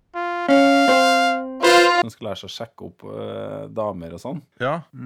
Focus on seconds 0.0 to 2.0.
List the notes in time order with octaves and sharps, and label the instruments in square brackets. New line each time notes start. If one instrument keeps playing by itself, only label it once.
[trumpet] F4
[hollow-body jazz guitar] C#4 [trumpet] F5
[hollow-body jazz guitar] C4 C5
[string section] F4 [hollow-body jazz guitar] B4 [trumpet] C5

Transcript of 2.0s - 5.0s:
som skal lære seg å sjekke opp damer og sånn. Ja,